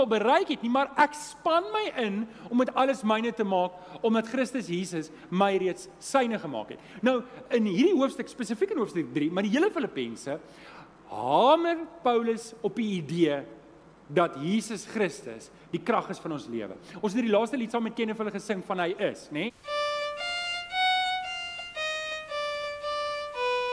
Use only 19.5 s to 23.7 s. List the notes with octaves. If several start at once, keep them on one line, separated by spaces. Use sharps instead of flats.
D5
F5
F#5
F5
D#5
D5
D5
B4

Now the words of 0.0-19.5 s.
al bereik het nie, maar ek span my in om dit alles myne te maak omdat Christus Jesus my reeds syne gemaak het. Nou in hierdie hoofstuk spesifiek in hoofstuk 3, maar die hele Filippense hamer Paulus op die idee dat Jesus Christus die krag is van ons lewe. Ons het die laaste lied saam met Kenneth hulle gesing van hy is, nê?